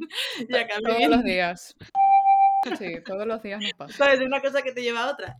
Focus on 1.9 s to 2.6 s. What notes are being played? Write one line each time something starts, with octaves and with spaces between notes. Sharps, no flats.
G5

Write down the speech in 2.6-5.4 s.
Sí, todos los días nos pasa. ¿Sabes? Una cosa que te lleva a otra.